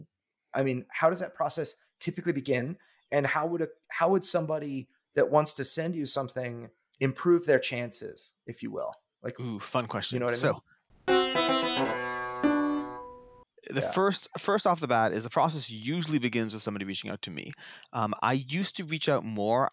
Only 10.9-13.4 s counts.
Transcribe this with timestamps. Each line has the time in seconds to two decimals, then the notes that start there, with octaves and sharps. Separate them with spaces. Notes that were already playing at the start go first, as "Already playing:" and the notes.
11.08 C4 F#4
11.35 B3 E4
11.48 C4
11.63 B3
11.77 C3
11.85 A2
11.89 B2
12.43 D4